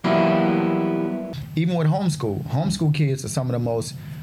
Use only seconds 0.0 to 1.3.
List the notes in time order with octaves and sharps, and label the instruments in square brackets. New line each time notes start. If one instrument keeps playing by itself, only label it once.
[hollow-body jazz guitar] E3 F#3 G3 A#3 B3 E4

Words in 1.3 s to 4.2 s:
even with homeschool, homeschool kids are some of the most